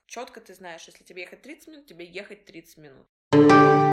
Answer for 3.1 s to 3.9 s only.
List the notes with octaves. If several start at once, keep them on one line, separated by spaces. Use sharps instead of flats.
D3
G4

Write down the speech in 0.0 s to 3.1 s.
Четко ты знаешь, если тебе ехать 30 минут, тебе ехать 30 минут.